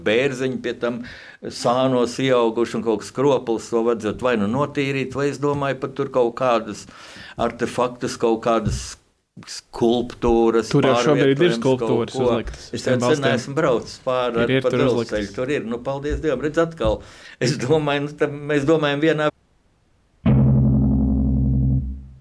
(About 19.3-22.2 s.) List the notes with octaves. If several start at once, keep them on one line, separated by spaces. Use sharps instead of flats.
C2 C3 G#3 A3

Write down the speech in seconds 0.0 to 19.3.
bērziņi, pie tam sānos ieauguši un kaut kas kroplis. To vajadzētu vai nu notīrīt, vai es domāju, pat tur kaut kādas artefaktus, kaut kādas skulptūras. Tur jau šobrīd ir skulptūras uzliktas. Es tam neesmu braucis pāri ar dzelzceļu. Tur ir, nu, paldies Dievam, redz atkal. Es domāju, nu, mēs domājam vienā